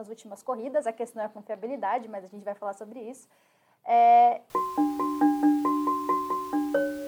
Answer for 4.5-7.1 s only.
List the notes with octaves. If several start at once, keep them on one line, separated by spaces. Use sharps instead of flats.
F#4
D4
F#4
D4
D4
F#4
F#4
F#4
F#4
D4
C#5